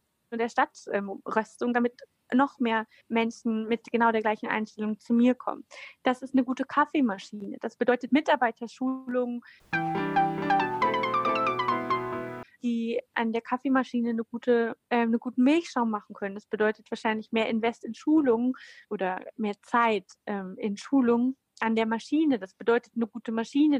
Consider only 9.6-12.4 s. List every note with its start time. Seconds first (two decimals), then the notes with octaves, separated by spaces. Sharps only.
9.73 E3 G5
9.95 G3 D4
10.16 E3 G5
10.38 G3 D4
10.50 G5
10.60 B2 A5
10.81 A3 C4 E4 A4 B5
10.94 B5
11.03 B2 C6
11.14 D6
11.25 A3 C4 E4 A4 D6
11.35 E6
11.47 B2 D6
11.59 B5
11.68 B3 E4 C6
11.90 B2 C6
12.12 B3 E4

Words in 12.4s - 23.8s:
die an der Kaffeemaschine eine gute, äh, eine guten Milchschaum machen können. Das bedeutet wahrscheinlich mehr Invest in Schulungen oder mehr Zeit ähm, in Schulungen an der Maschine. Das bedeutet eine gute Maschine.